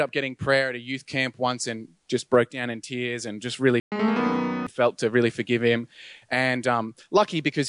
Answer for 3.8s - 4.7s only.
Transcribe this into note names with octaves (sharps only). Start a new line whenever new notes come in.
G#3
A3
A#3
F#2 D#3 F#3 B3